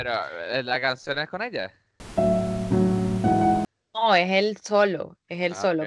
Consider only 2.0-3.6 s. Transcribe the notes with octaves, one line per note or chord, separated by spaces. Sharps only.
A2 F#3 E5
A2 F#3
G#2 E3 F#5
F#5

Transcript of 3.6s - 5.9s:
No, es él solo, es él Ah, solo.